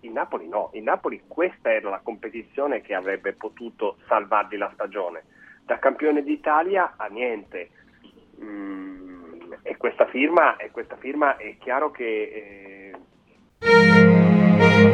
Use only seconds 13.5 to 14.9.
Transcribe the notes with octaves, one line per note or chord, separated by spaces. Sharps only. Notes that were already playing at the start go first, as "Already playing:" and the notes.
G#2 F3 G#3 A#4
A#4